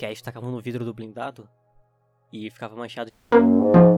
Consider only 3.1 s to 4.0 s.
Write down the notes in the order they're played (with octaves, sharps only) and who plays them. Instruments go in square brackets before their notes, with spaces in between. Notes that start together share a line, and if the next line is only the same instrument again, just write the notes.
[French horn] F#2 [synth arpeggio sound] A#3
[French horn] G#2
[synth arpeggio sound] F3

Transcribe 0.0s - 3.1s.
aí eles tacavam no vidro do blindado. E ficava manchado